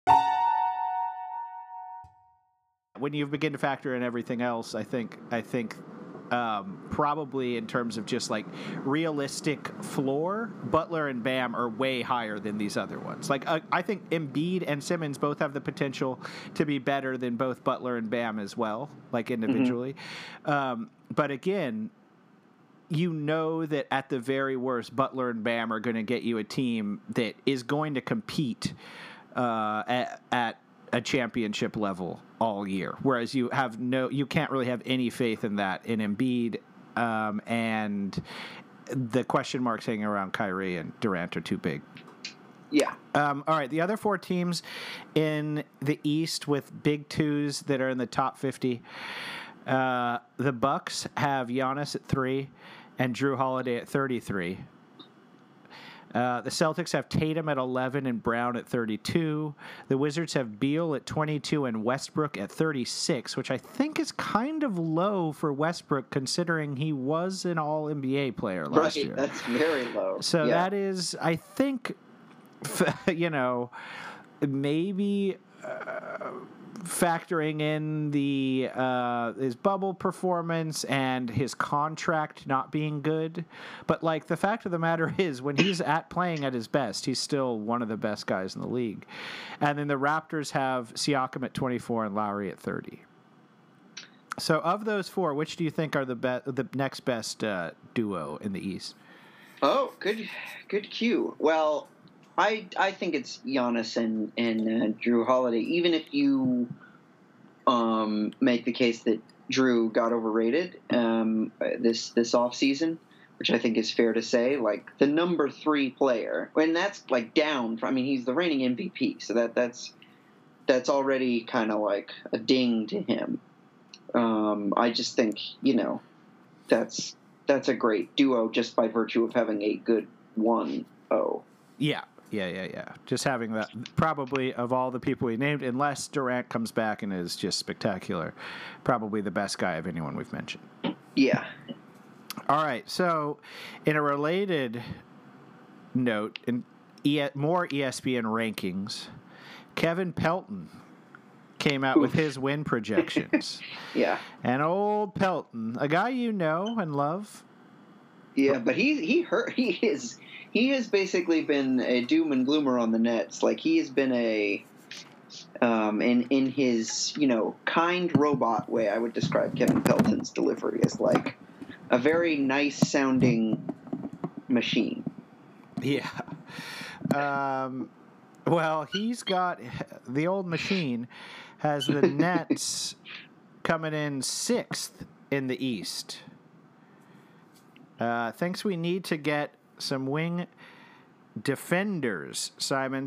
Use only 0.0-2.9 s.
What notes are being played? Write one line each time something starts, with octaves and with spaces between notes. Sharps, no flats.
F#5 A5 A#5